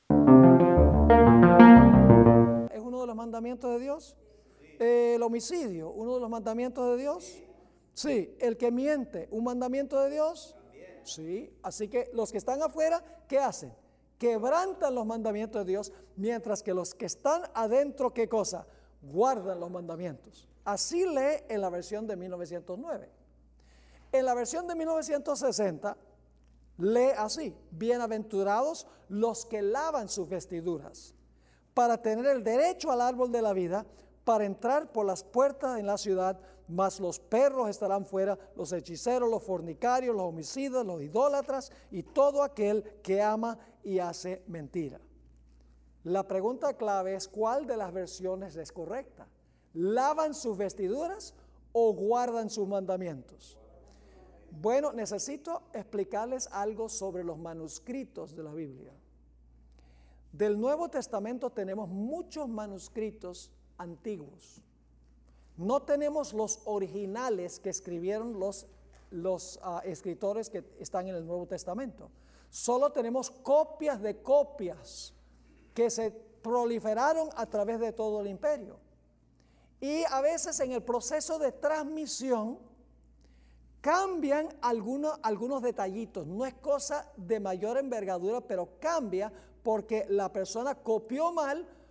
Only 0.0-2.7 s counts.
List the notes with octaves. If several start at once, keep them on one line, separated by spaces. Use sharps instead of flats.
D2
C3
F3
F3
D2
D2
A#3
A#2
F3
A#3
C2
C2
A#2
A#2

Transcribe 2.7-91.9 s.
¿Es uno de los mandamientos de Dios? Eh, el homicidio, uno de los mandamientos de Dios. Sí, el que miente, un mandamiento de Dios. Sí, así que los que están afuera, ¿qué hacen? Quebrantan los mandamientos de Dios, mientras que los que están adentro, ¿qué cosa? Guardan los mandamientos. Así lee en la versión de 1909. En la versión de 1960 lee así, bienaventurados los que lavan sus vestiduras para tener el derecho al árbol de la vida, para entrar por las puertas en la ciudad, mas los perros estarán fuera, los hechiceros, los fornicarios, los homicidas, los idólatras y todo aquel que ama y hace mentira. La pregunta clave es cuál de las versiones es correcta. ¿Lavan sus vestiduras o guardan sus mandamientos? Bueno, necesito explicarles algo sobre los manuscritos de la Biblia. Del Nuevo Testamento tenemos muchos manuscritos antiguos. No tenemos los originales que escribieron los, los uh, escritores que están en el Nuevo Testamento. Solo tenemos copias de copias que se proliferaron a través de todo el imperio. Y a veces en el proceso de transmisión cambian algunos, algunos detallitos. No es cosa de mayor envergadura, pero cambia porque la persona copió mal